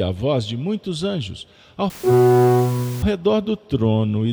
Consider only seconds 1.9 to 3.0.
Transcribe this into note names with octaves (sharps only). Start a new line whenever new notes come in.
B2 F#4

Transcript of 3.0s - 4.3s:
redor do trono e